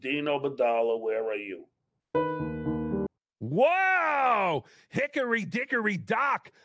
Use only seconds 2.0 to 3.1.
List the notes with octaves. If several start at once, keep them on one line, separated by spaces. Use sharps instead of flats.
D#3 B4
D#2
D#2
G3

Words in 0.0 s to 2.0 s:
Dean Obeidallah, where are you?